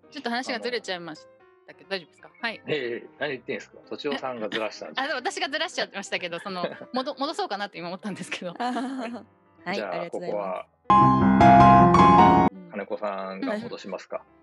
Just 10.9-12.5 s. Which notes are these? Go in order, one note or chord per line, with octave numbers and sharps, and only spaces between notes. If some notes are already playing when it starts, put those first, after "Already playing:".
Already playing: C2 G#5 C6
C3
C2
C2 F5 G#5
C2 G#5 C6
F3
C#6
F#2 G#5 C6
G#3 F#5 A#5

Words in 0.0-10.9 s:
ちょっと話がずれちゃいましたけど大丈夫ですか？はい。当ええ何言ってんすか？とちおさんがずらしたんでも私がずらしちゃってましたけど、その戻戻そうかなって今思ったんですけど。あ ーはいじゃあここは